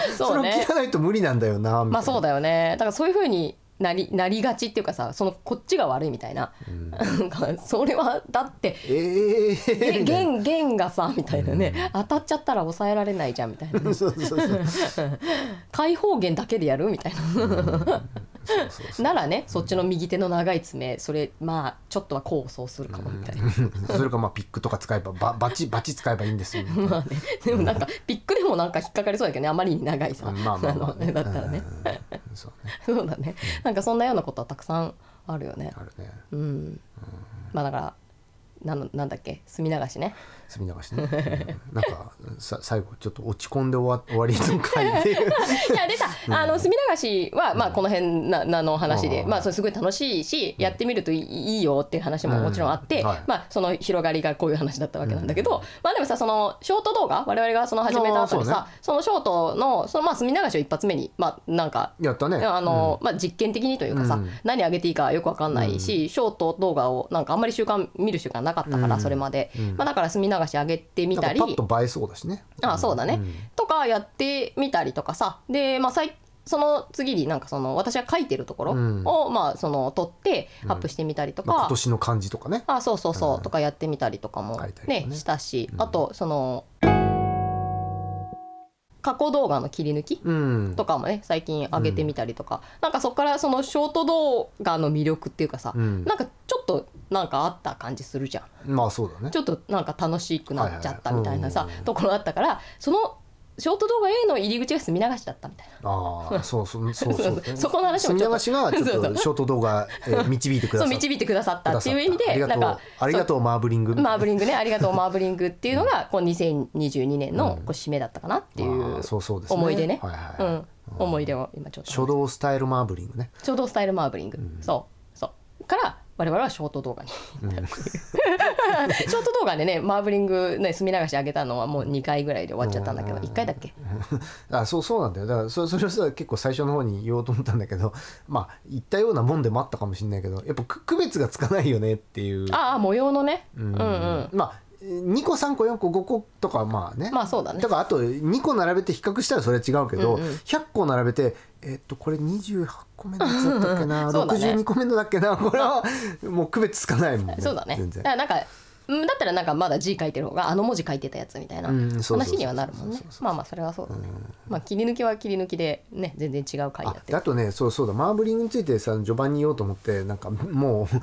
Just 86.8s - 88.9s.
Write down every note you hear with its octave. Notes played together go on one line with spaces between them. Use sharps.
G#1 G2 D#3 F#3 E4 F#4 G#4